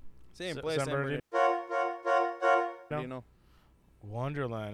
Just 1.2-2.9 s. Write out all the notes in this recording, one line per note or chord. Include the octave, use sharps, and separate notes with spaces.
F4 A#4 C#5 F#5
F4 A#4 C#5 F#5
F4 A#4 C#5 F#5
F4 A#4 C#5 F#5